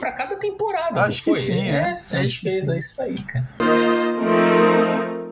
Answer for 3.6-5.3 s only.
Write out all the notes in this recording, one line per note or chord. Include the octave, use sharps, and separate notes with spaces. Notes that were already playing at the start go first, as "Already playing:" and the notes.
Already playing: D#3 A#3 F4 C5 D#5
F3 A3 C4 D#4 A#4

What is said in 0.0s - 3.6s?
para cada temporada. Acho que sim, é. é. A gente fez, sim. é isso aí, cara.